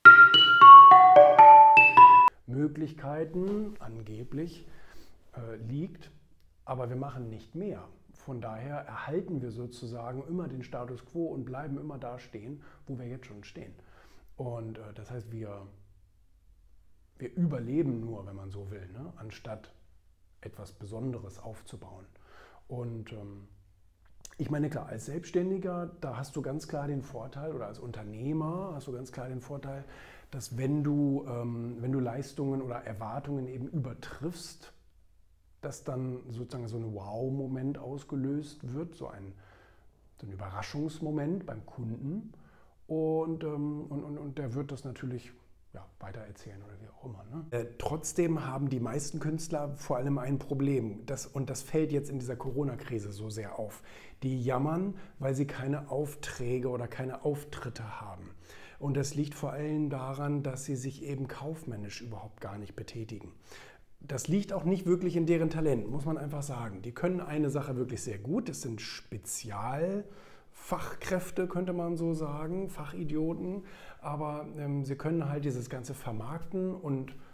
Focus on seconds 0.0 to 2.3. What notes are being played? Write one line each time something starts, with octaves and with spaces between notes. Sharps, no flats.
F6
F#7
C#6
F#5
D5
A5
E7
B5